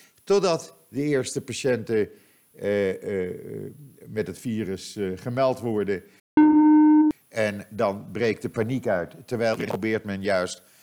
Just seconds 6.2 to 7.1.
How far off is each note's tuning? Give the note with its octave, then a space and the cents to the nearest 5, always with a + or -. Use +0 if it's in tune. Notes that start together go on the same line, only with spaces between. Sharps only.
D#4 -35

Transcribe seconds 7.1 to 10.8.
En dan breekt de paniek uit. Terwijl probeert men juist